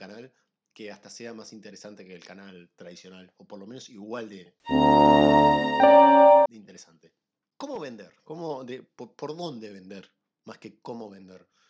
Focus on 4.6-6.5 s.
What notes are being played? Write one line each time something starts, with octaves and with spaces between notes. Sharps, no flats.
D2 C4 A#5
C#4 D5 G5 A#5